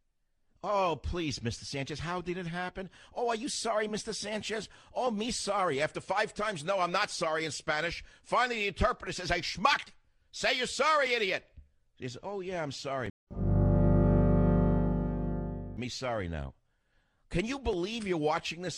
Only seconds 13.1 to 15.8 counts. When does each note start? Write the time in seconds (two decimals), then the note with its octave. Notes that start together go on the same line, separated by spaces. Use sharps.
13.34 G1 F3